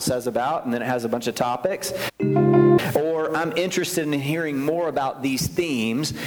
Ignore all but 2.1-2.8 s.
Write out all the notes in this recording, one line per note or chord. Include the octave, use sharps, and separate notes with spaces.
C#3 G#3 D#4 G4
F4
F4